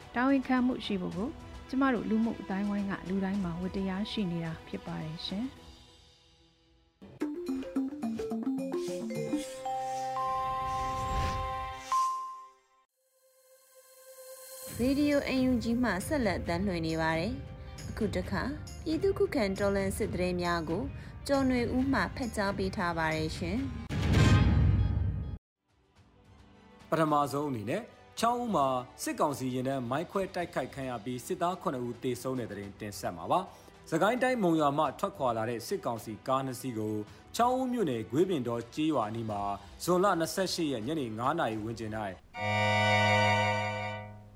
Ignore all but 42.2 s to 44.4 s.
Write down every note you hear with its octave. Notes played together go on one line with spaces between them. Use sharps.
G#2 C5 E5 F#5 A#5 D6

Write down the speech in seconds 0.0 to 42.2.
တာဝန်ခံမှုရှိဖို့ကိုကျမတို့လူမှုအတိုင်းဝိုင်းကလူတိုင်းမှာဝတ္တရားရှိနေတာဖြစ်ပါတယ်ရှင်။ရေဒီယိုအန်ယူဂျီမှဆက်လက်တမ်းလွှင့်နေပါတယ်။အခုတခါပြည်သူခုခံတော်လှန်စစ်တရေများကိုကျော်ຫນွေဦးမှဖက်ကြားပေးထားပါတယ်ရှင်။ပထမဆုံးအနေနဲ့ချောင်းဦးမှာ စစ်ကောင်စီရင်တဲ့မိုင်းခွဲတိုက်ခိုက်ခံရပြီးစစ်သား9ဦးတေဆုံးတဲ့တဲ့တင်တင်ဆက်မှာပါ။ စကိုင်းတိုင်းမုံရွာမှထွက်ခွာလာတဲ့စစ်ကောင်စီကားနှစ်စီးကိုချောင်းဦးမြို့နယ်ဂွေးပင်တော်ကြေးရွာအနီးမှာဇွန်လ 28ရက်ညနေ9:00နာရီဝန်းကျင်၌